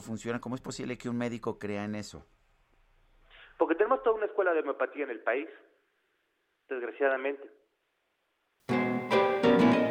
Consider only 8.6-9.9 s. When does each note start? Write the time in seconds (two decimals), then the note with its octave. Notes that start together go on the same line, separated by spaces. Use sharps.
8.69 B2 G#3 C5
9.11 G4 B4 C5 D5 G5 B5
9.43 F#3 B3 C#4 A#4 D5
9.59 A#2 G#3 A3 B3 C#4 E4
9.73 D#5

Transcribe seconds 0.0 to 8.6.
funciona, ¿cómo es posible que un médico crea en eso? Porque tenemos toda una escuela de homeopatía en el país, desgraciadamente.